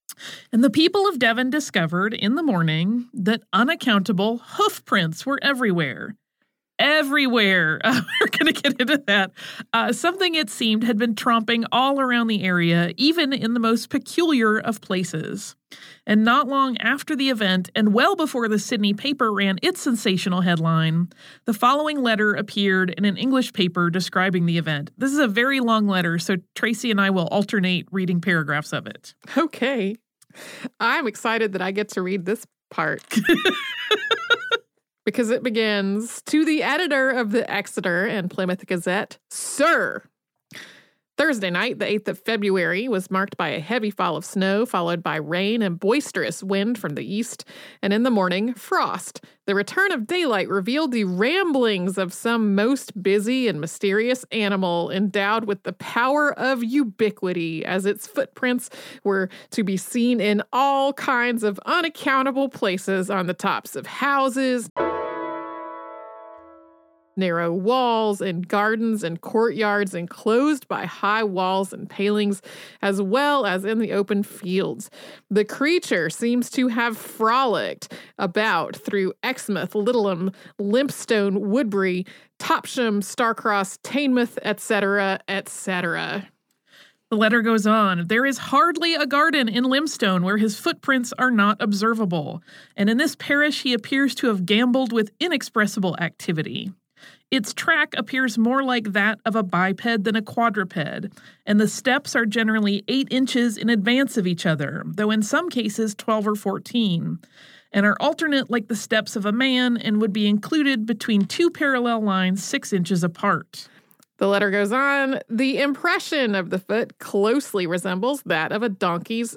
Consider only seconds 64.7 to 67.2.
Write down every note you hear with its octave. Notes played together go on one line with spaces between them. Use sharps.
E4 A4 B4 C#5 D#5 B5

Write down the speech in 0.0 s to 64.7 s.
And the people of Devon discovered in the morning that unaccountable hoof prints were everywhere. Everywhere. Uh, we're going to get into that. Uh, something it seemed had been tromping all around the area, even in the most peculiar of places. And not long after the event, and well before the Sydney paper ran its sensational headline, the following letter appeared in an English paper describing the event. This is a very long letter, so Tracy and I will alternate reading paragraphs of it. Okay. I'm excited that I get to read this part. because it begins To the editor of the Exeter and Plymouth Gazette, Sir. Thursday night, the 8th of February, was marked by a heavy fall of snow, followed by rain and boisterous wind from the east, and in the morning, frost. The return of daylight revealed the ramblings of some most busy and mysterious animal endowed with the power of ubiquity, as its footprints were to be seen in all kinds of unaccountable places on the tops of houses,